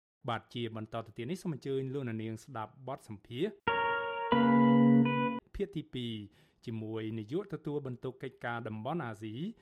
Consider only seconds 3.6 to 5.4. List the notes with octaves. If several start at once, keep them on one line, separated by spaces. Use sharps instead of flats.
A#4 C#5
C#3 A#3 B4 B5
B4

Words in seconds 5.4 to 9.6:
ភាគទី 2ជាមួយនាយកទទួលបន្ទុកកិច្ចការតំបន់អាស៊ី